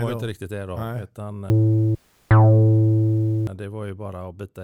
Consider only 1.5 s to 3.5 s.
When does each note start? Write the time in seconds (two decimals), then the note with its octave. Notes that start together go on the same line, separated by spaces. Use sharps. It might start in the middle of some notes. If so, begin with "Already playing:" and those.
Already playing: A2
2.31 A2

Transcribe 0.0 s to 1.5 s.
var inte riktigt det då. Nej. Utan